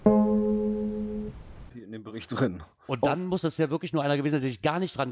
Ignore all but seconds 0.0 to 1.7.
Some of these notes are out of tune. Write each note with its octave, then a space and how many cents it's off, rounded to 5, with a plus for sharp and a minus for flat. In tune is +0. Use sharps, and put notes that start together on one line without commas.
G#3 +30 G#4 +35 C5 +0